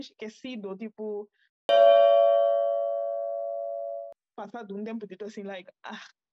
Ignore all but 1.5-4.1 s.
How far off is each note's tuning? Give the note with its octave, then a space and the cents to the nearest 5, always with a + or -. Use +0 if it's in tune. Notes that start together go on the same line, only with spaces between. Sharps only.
C#5 +40 E5 +40